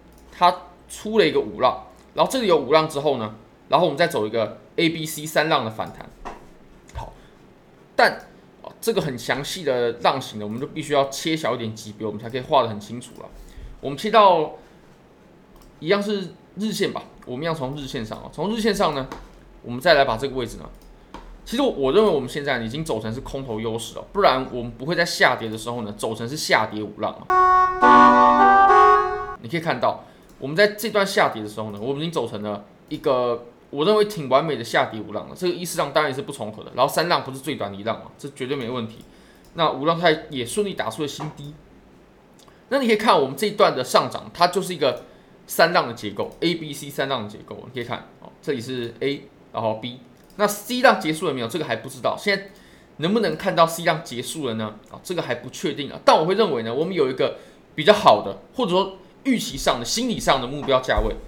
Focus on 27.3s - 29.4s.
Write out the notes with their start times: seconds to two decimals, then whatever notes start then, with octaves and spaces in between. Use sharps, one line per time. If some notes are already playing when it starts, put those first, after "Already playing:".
Already playing: F#4
27.82 B3 D4 F#4
28.11 F#4
28.39 G4
28.68 F#4 G#4